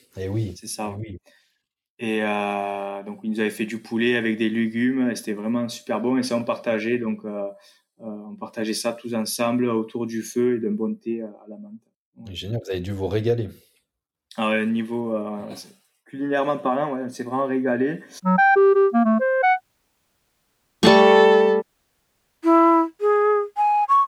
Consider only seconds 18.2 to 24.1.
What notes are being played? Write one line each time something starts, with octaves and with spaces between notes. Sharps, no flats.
F#3
G5
G4
G4
A#3
A3
C5
F#5
G3 A3 A4 A5 C#6
E4
G#4
G#5
C#6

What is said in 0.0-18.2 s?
Et eh oui. C'est ça. Eh oui. Et euh, donc, ils nous avaient fait du poulet avec des légumes. C'était vraiment super bon. Et ça, on partageait. Donc, euh, euh, on partageait ça tous ensemble autour du feu et d'un bon thé à la menthe. Génial. Vous avez dû vous régaler. Ah niveau culinairement parlant, ouais, c'est vraiment régalé.